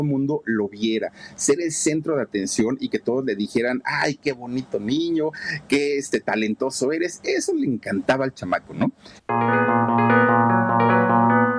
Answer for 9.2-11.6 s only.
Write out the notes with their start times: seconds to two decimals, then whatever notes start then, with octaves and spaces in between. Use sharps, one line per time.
9.29 A#2 G#4
9.41 A#4
9.48 B3 G#4
9.68 A#2
9.88 A#2
9.98 G#4
10.10 B3 A#4
10.29 A#2
10.50 F#3
10.69 A#2
10.80 A#4
10.89 F#3 B4
11.10 A#2
11.30 B3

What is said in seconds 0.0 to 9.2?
el mundo lo viera, ser el centro de atención y que todos le dijeran, ay, qué bonito niño, qué este talentoso eres. Eso le encantaba al chamaco, ¿no?